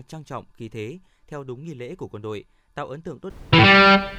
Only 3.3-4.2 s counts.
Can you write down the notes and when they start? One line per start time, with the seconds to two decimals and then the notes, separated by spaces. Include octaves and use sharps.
3.53 E3
3.59 A2
3.64 G3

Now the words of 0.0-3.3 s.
trang trọng, khí thế, theo đúng nghi lễ của quân đội, tạo ấn tượng tốt